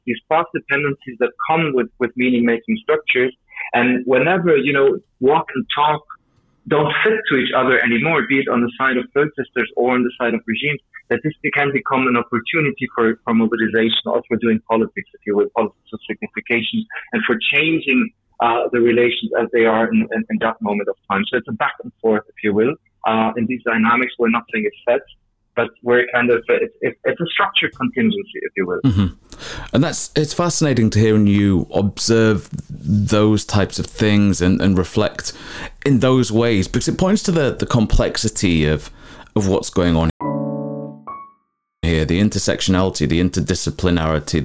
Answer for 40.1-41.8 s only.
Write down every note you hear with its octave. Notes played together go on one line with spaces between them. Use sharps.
D3 A3 C#4 B5
C#6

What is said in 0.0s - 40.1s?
these cross dependencies that come with, with meaning making structures. And whenever, you know, walk and talk don't fit to each other anymore, be it on the side of protesters or on the side of regimes, that this can become an opportunity for, for mobilization or for doing politics, if you will, politics of signification, and for changing uh, the relations as they are in, in, in, that moment of time. So it's a back and forth, if you will, uh, in these dynamics where nothing is set, but where it kind of it's, it's a structured contingency, if you will. Mm-hmm. And that's it's fascinating to hear you observe those types of things and, and reflect in those ways because it points to the, the complexity of of what's going on